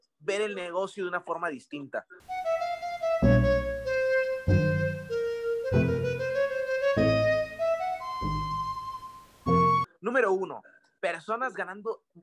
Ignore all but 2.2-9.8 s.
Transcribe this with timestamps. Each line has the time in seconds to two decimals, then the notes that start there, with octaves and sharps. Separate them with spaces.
2.29 F#5
2.44 E5
2.60 F5
2.81 F5
3.01 E5
3.22 B1 A#2 G3 B3 D4 C#5
3.43 C#5
3.85 C5
4.47 G1 G2 D#3 F#3 C5
5.09 A#4
5.63 C5
5.71 G1 F2 C3 F3 A3 B4
5.87 A#4
6.03 B4
6.18 C5
6.34 C#5
6.49 C5
6.65 C5
6.81 C#5
6.96 A1 A2 E3 A3 C4 D#5
7.59 E5
7.80 F#5
8.00 C6
8.21 A1 G#2 D#3
9.46 F2 C3 F3 A#3 C#6